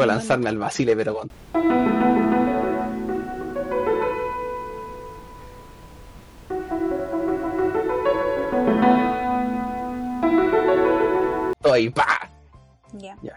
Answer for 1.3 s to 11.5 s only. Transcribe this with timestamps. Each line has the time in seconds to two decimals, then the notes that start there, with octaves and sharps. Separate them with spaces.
1.54 E4
1.70 B3
1.86 A3
2.00 B3
2.16 A3
2.32 B3
2.47 C#4
2.63 F#4
3.09 F#4
3.41 F#4
3.56 C#5
3.71 B4
3.86 A4
4.02 B4
6.50 F#4
6.71 E4
6.91 C#4
7.13 E4
7.28 F#4
7.43 E4
7.59 F#4
7.74 A4
7.89 B4
8.05 C#5
8.21 B4
8.37 C#4
8.52 B3
8.67 A3
8.82 B3
10.23 E4
10.38 F#4
10.53 A4
10.68 C#5
10.85 B4
11.00 A4
11.15 F#4
11.31 E4